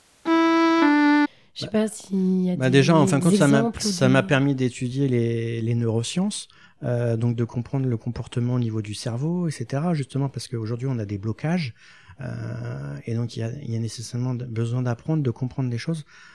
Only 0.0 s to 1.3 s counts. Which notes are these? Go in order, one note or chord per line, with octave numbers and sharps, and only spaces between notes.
E4
D4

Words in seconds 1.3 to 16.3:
Je sais pas s'il y a Bah des, déjà, en fin de compte, ça m'a des- permis d'étudier les, les neurosciences, euh, donc de comprendre le comportement au niveau du cerveau, etc. Justement parce qu'aujourd'hui on a des blocages euh, et donc il y a, y a nécessairement besoin d'apprendre, de comprendre les choses